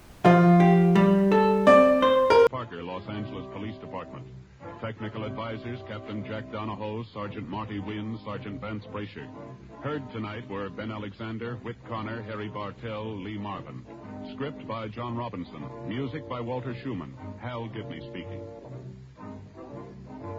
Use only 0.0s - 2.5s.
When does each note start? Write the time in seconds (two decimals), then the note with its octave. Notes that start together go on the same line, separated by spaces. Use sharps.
0.25 F3 F4
0.60 G4
0.95 G3
1.32 A4
1.67 C4 D5
2.02 C5
2.30 A#4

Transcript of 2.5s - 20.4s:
Parker, Los Angeles Police Department. Technical advisors Captain Jack Donahoe, Sergeant Marty Wynn, Sergeant Vance Brasher. Heard tonight were Ben Alexander, Whit Connor, Harry Bartell, Lee Marvin. Script by John Robinson. Music by Walter Schumann. Hal Gibney speaking.